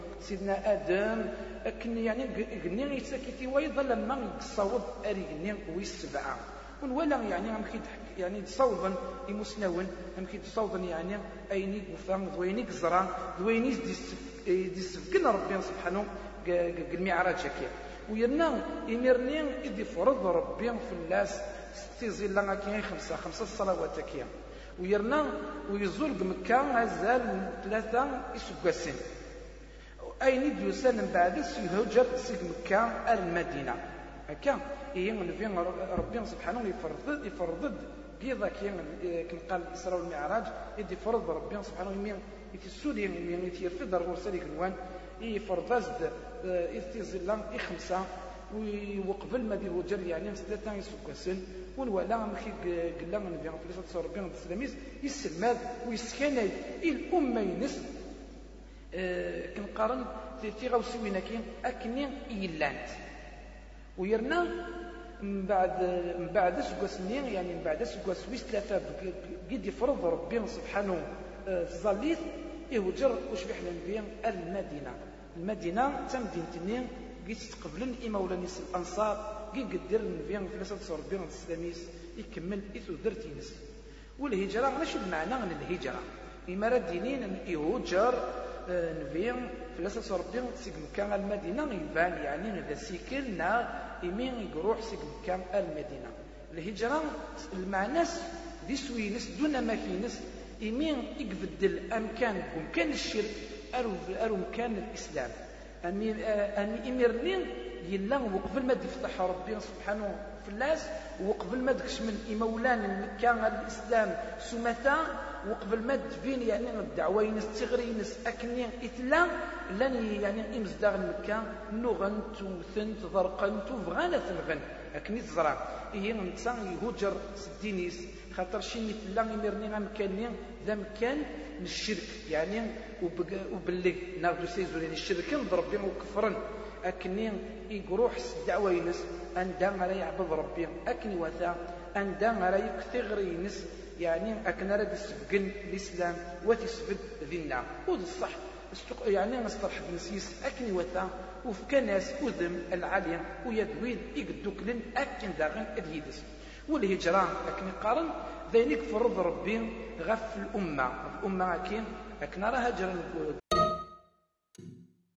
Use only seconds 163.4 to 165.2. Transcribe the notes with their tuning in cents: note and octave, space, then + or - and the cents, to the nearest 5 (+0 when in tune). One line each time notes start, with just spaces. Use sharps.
D#5 +15